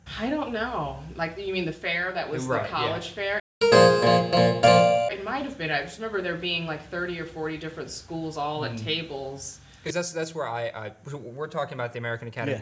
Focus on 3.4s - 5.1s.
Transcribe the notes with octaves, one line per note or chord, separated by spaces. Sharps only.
A#4
A#2 F3 G#4 C5
A#2 F3
A#2 F3
A#2 F3 D5 F5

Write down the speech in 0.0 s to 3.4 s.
I don't know. Like, you mean the fair that was Right, the yeah. college fair?